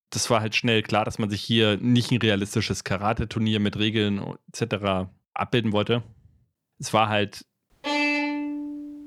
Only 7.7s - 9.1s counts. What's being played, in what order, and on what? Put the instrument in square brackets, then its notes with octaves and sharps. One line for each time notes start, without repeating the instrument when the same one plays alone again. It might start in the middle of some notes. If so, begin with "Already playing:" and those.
[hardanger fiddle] D4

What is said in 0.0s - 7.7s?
Das war halt schnell klar, dass man sich hier nicht ein realistisches Karate-Turnier mit Regeln etc. abbilden wollte. Es war halt